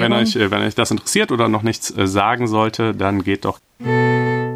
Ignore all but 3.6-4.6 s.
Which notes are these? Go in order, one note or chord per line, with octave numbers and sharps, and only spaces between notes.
B2 A4